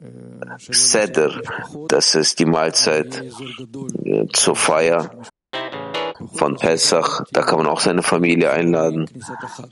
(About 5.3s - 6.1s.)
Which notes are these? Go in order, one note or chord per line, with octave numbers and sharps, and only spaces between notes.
C3 C4 D#4 E4
A1 C#3
E3 D4 G#4 A#4 B4 C#5